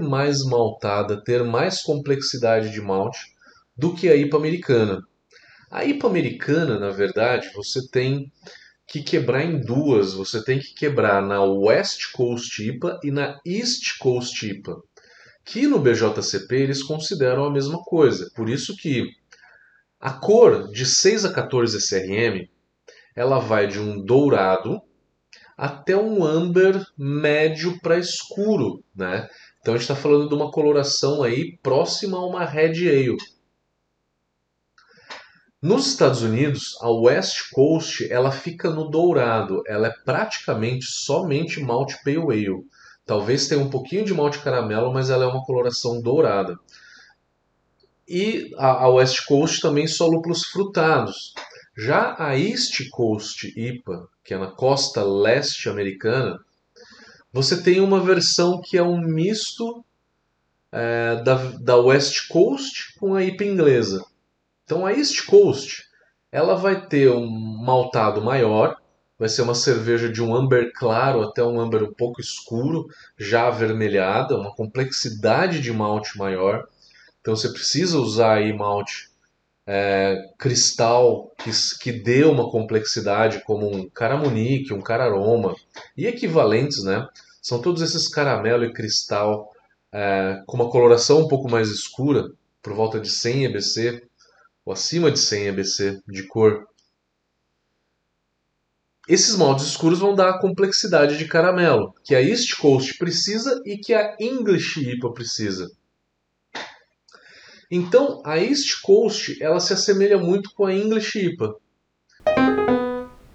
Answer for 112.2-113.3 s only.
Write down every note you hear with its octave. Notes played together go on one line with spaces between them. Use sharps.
D#5
C4
G#4
G#4
B3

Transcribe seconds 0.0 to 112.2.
mais maltada, ter mais complexidade de malte do que a IPA americana. A IPA americana, na verdade, você tem que quebrar em duas. Você tem que quebrar na West Coast IPA e na East Coast IPA, que no BJCP eles consideram a mesma coisa. Por isso que a cor de 6 a 14 SRM, ela vai de um dourado até um amber médio para escuro, né? Então a gente está falando de uma coloração aí próxima a uma red ale. Nos Estados Unidos, a West Coast ela fica no dourado, ela é praticamente somente malte pale ale. Talvez tenha um pouquinho de malte caramelo, mas ela é uma coloração dourada. E a, a West Coast também só lúpulos frutados. Já a East Coast IPA, que é na costa leste americana, você tem uma versão que é um misto é, da, da West Coast com a IPA inglesa. Então a East Coast ela vai ter um maltado maior, vai ser uma cerveja de um amber claro até um amber um pouco escuro, já avermelhada, uma complexidade de malte maior. Então você precisa usar aí malte é, cristal que, que dê uma complexidade como um caramunique, um cararoma e equivalentes, né? São todos esses caramelo e cristal é, com uma coloração um pouco mais escura, por volta de 100 EBC, ou acima de 100 EBC de cor. Esses maltes escuros vão dar a complexidade de caramelo, que a East Coast precisa e que a English IPA precisa. Então, a East Coast ela se assemelha muito com a English IPA.